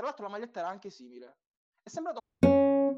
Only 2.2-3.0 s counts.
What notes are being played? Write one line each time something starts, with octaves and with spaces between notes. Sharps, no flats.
C#4